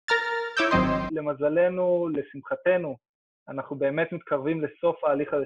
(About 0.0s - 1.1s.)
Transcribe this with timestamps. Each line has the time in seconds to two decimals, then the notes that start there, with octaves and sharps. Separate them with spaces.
0.08 A#4 A#5 F6 A6
0.57 E4 C#5 D6 E6 G6
0.71 G#1 F#3 C4 D#5 C6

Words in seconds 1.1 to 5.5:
למזלנו, לשמחתנו, אנחנו באמת מתקרבים לסוף ההליך הזה